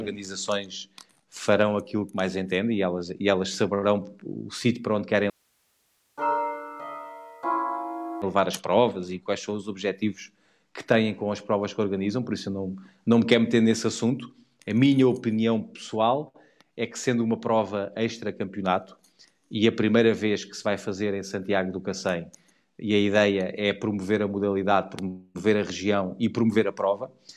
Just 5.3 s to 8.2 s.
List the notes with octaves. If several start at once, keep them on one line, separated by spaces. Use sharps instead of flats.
D4 A#4 C6 E6
D#5 E5
C#4 E4 F4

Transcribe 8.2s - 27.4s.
levar as provas e quais são os objetivos que têm com as provas que organizam, por isso eu não, não me quero meter nesse assunto. A minha opinião pessoal é que, sendo uma prova extra-campeonato e a primeira vez que se vai fazer em Santiago do Cacém, e a ideia é promover a modalidade, promover a região e promover a prova,